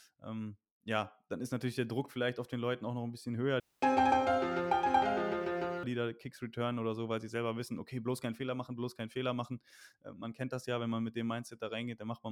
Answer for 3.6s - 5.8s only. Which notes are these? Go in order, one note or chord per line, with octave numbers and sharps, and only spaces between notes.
C4 G#5
C4 G5
G#5
C4 G5
C4 F5
F3
F3
F3 G5
G#5
C4
G5
G#3 F5
F3
F3
F3
F3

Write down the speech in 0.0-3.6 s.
Ähm, ja, dann ist natürlich der Druck vielleicht auf den Leuten auch noch ein bisschen höher,